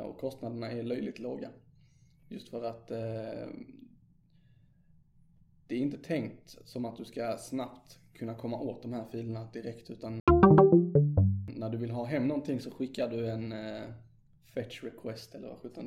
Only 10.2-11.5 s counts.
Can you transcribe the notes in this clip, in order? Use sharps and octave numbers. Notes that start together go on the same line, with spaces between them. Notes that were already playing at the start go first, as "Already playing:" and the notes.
D#2 F4
G3 G4
D#3
G3 G4
F3
D3
G2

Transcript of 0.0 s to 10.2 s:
och kostnaderna är löjligt låga. Just för att eh, det är inte tänkt som att du ska snabbt kunna komma åt de här filerna direkt utan